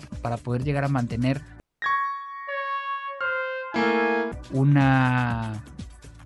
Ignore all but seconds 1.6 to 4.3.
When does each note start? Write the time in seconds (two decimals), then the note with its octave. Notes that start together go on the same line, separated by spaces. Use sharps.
1.82 C#6 G#6 A#6
2.50 C#5
3.21 C5 F6
3.74 A3 A#3 E4 G#5